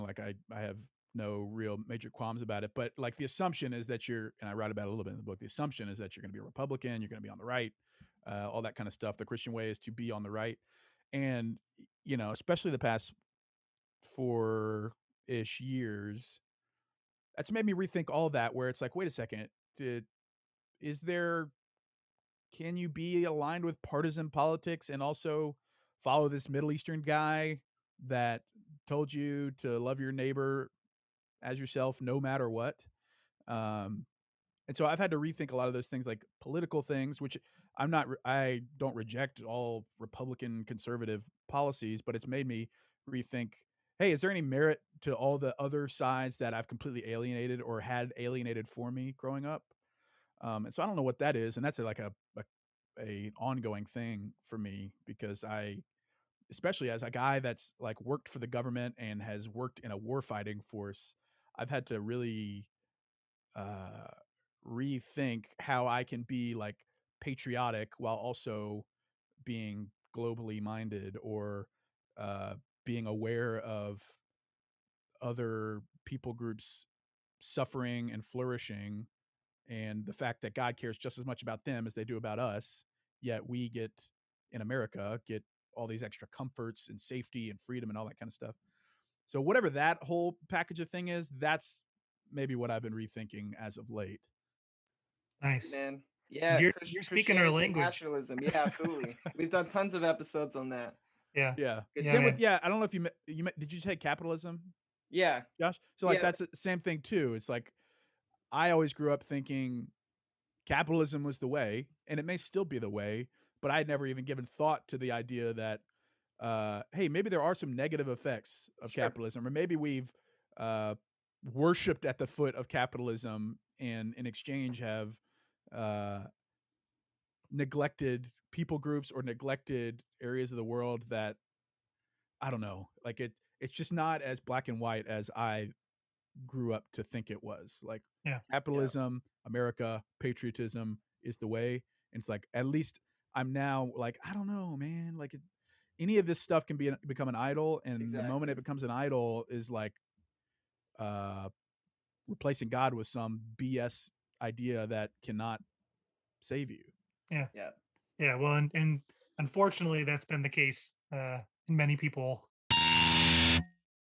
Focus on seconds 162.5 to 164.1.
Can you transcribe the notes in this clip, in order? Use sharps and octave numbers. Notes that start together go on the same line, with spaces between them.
E2 A#5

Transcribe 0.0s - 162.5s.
Like I I have no real major qualms about it. But like the assumption is that you're, and I write about it a little bit in the book. The assumption is that you're going to be a Republican, you're going to be on the right, uh, all that kind of stuff. The Christian way is to be on the right, and you know, especially the past four ish years, that's made me rethink all that. Where it's like, wait a second, did is there? Can you be aligned with partisan politics and also follow this Middle Eastern guy that told you to love your neighbor as yourself no matter what? Um and so i've had to rethink a lot of those things like political things which i'm not, I don't reject all republican conservative policies but it's made me rethink hey is there any merit to all the other sides that i've completely alienated or had alienated for me growing up um and so i don't know what that is and that's like a a, a ongoing thing for me because i especially as a guy that's like worked for the government and has worked in a warfighting force, I've had to really uh, rethink how I can be like patriotic while also being globally minded or uh, being aware of other people groups suffering and flourishing and the fact that God cares just as much about them as they do about us yet we get in America get all these extra comforts and safety and freedom and all that kind of stuff. So whatever that whole package of thing is, that's maybe what I've been rethinking as of late. Nice. Man. Yeah. You're- Chris- you're speaking our language. Nationalism. Yeah, absolutely. We've done tons of episodes on that. Yeah. Yeah. Good Yeah, Same with yeah. I don't know if you you did you take capitalism, Yeah. Josh? So like Yeah. that's the same thing too. It's like I always grew up thinking capitalism was the way, and it may still be the way, but I had never even given thought to the idea that uh, hey, maybe there are some negative effects of Sure. capitalism, or maybe we've uh, worshipped at the foot of capitalism and in exchange have uh, neglected people groups or neglected areas of the world that I don't know, like it it's just not as black and white as I grew up to think it was. Like yeah. capitalism, yeah. America, patriotism is the way. And it's like at least I'm now like I don't know, man. Like it, any of this stuff can be become an idol, and exactly. the moment it becomes an idol is like uh replacing God with some BS idea that cannot save you. Yeah. Yeah. Yeah. Well, and, and unfortunately, that's been the case uh, in many people.